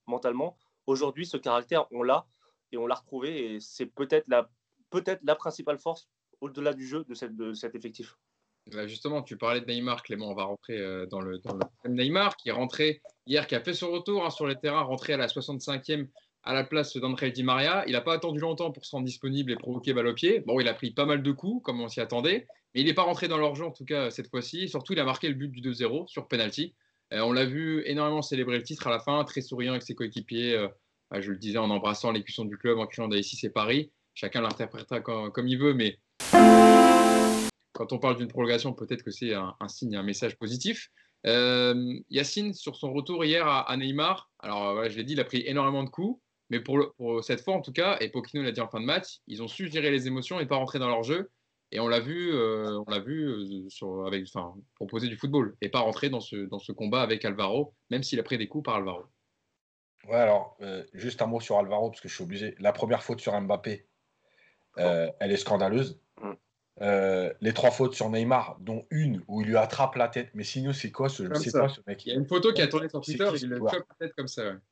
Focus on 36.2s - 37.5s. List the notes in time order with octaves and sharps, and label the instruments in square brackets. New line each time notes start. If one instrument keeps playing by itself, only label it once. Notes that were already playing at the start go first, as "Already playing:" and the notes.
[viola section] A3 C4 E4 [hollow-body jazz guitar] F4